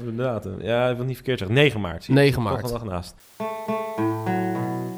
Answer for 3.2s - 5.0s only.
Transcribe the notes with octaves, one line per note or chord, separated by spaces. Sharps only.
A3
A3
A2
F#3
B2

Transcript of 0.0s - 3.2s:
de datum. Ja, ik wil niet verkeerd zeggen. 9 maart. zie je. 9 Toch maart. een dag naast.